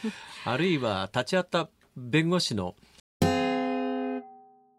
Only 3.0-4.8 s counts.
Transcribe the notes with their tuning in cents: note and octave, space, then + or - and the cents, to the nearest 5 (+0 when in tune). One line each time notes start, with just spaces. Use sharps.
C4 -30 G#4 +0 F5 +0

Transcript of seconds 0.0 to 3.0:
あるいは立ち会った弁護士の、